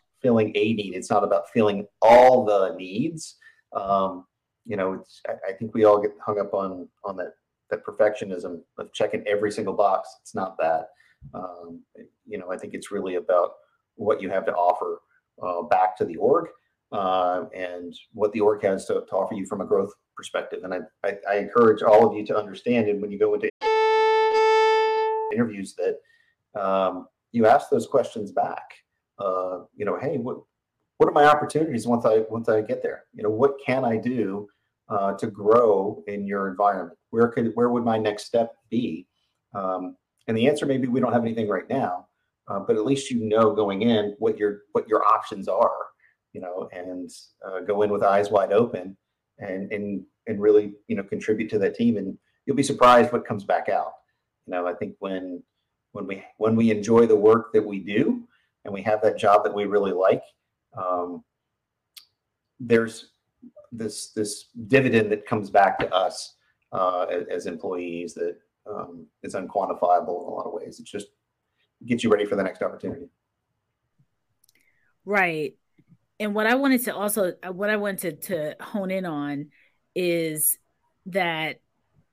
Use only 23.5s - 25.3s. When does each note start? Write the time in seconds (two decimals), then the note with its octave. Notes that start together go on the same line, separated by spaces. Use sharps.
23.62 A4
24.33 A4